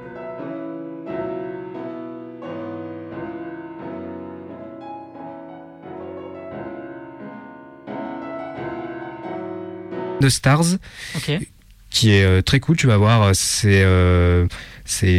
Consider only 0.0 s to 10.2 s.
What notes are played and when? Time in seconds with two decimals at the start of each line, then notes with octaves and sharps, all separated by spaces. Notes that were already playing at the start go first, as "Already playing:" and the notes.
Already playing: C#2 B2 F#3 B3 B4
0.15 E5
0.38 C#3 E3 C#4 E4 B4
1.06 C#2 B2 F#3 E4 E5
1.74 B2 B3 E4
2.42 G#2 E3 B3 C#5
3.11 C#2 C#3 E3 G#3
3.79 F#2 C#3 F#3 B3 E4
4.47 B2 G#3 C#4 E4
4.81 G#5
5.14 E2 E3 C#4 E4 G#5
5.49 F#5
5.83 F#2 C#3 F#3 C#4 E4 F#5
6.00 C#5
6.17 C#5
6.34 E5
6.51 C#2 B2 G#3 C#4 E4 F#5
7.19 E2 C#3 G#3
7.87 E2 C#3 G#3 C#4 E4 F#5
8.05 F#5
8.22 E5
8.39 F#5
8.55 C#2 B2 G#3 E4 F#5
8.78 F#5
9.01 F#5
9.23 G#2 F#3 E4 F#5
9.91 E2 B2 F#3 B3 E4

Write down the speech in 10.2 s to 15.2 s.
the Stars okay. qui est très cool. Tu vas voir c'est c'est